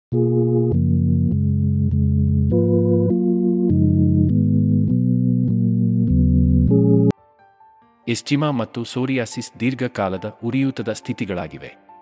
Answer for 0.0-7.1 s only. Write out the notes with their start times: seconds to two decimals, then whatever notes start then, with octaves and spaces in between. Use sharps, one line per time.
0.12 B2 A#3 F4 G#4
0.72 F#2 C#3 F3 A#3
1.31 F#2 C#3 G#3
1.91 F2 C#3 G#3
2.50 G#2 F3 A#3 F4 B4
3.10 F#3 A#3 F4
3.69 F#2 C#3 F3 G#3 D#4
4.29 G#2 D#3 G#3 B3
4.88 B2 F#3 B3
5.48 A#2 F#3 A#3
6.07 D#2 C#3 F#3 B3
6.68 A#2 F3 G#3 C#4 G#4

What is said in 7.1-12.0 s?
ಎಸ್ಟಿಮಾ ಮತ್ತು ಸೋರಿಯಾಸಿಸ್ ದೀರ್ಘಕಾಲದ ಉರಿಯೂತದ ಸ್ಥಿತಿಗಳಾಗಿವೆ.